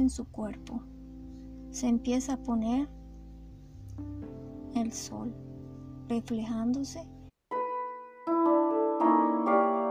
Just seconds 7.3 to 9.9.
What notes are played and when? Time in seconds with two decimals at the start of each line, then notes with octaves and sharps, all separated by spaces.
7.51 B4 B5
8.27 E4
8.46 D4
8.70 A4
9.00 A#3 C#4 D#4 E4
9.46 G4 C#5 D5 F5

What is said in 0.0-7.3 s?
en su cuerpo. Se empieza a poner el sol, reflejándose,